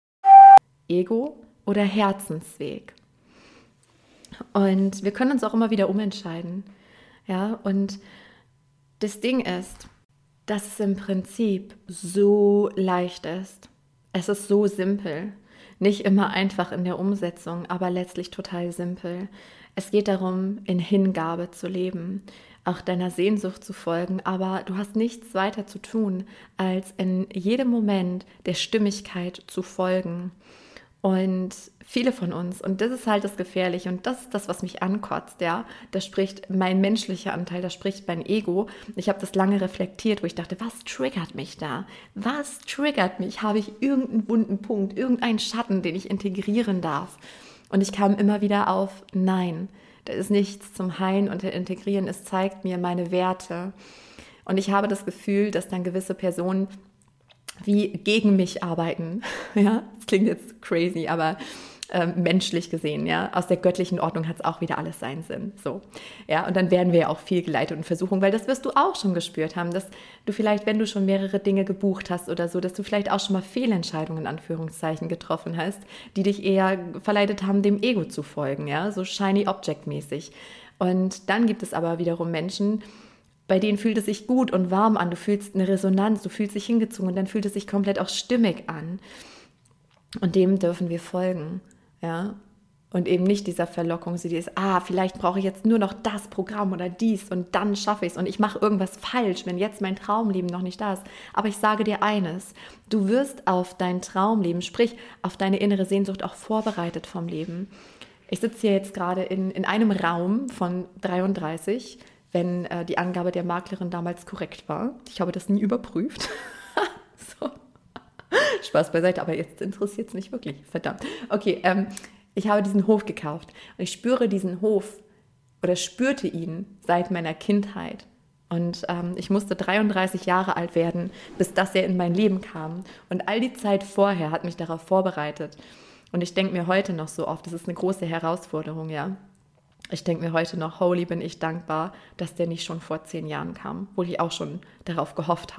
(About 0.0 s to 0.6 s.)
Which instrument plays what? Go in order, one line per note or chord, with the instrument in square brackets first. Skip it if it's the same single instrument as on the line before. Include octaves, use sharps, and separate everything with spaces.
[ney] G5